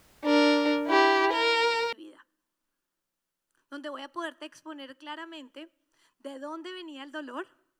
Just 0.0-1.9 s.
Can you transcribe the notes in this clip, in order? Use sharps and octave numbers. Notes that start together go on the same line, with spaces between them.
D4 A#4
E4 G4
A#4